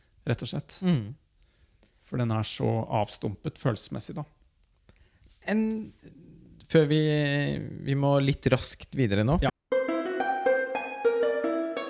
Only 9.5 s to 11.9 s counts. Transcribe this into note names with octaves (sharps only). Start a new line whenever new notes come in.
C5
E4
F#4
G5
C5
G#5
A#4
D5
E4
C#5